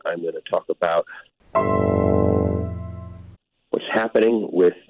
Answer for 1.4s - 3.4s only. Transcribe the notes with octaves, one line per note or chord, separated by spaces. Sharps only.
G1 F2 A2 E5 C6